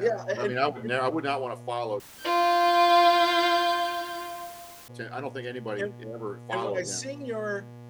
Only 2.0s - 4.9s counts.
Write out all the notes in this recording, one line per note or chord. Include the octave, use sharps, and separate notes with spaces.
F4 G6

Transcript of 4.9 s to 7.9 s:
Tim. I don't think anybody And- ever and when I him. seen your